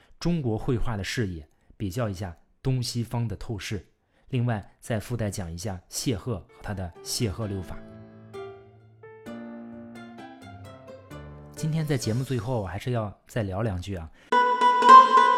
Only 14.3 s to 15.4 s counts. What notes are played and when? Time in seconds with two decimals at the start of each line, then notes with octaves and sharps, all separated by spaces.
14.32 B4
14.61 B4
14.82 B4
14.89 C5
15.17 B4